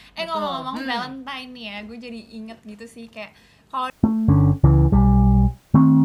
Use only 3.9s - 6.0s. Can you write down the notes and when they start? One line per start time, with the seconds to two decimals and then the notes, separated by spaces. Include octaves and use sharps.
4.04 A3
4.28 G1 D3 C#4
4.64 C#2 C#3 E3
4.92 B1 G3
5.74 D#3 A3 C4